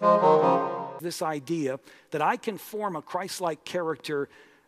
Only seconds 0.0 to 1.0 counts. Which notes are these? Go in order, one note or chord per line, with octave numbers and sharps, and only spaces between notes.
F3 G#3
D#3 F#3
C#3 F3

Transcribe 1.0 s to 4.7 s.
this idea that I can form a Christ like character,